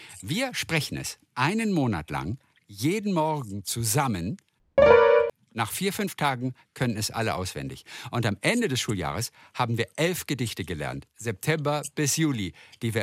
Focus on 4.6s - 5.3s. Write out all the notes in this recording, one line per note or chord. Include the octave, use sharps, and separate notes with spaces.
A#4 B4 C#5 D5